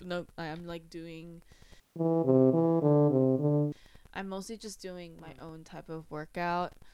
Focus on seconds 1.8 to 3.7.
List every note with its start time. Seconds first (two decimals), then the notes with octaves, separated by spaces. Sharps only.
1.97 E3
2.24 C3
2.53 E3
2.82 D3
3.10 C3
3.39 D3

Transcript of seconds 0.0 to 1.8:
No, I'm like doing.